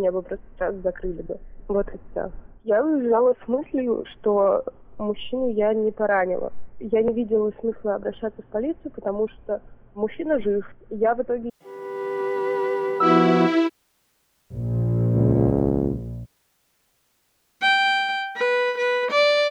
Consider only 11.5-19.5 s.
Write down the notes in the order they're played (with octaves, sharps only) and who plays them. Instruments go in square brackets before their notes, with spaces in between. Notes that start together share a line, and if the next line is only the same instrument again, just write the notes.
[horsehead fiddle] G4 B4
[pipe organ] F3 B3 F#4 [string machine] E4 [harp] E6
[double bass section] A#1
[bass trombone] C#2
[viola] G5
B4
B4
D5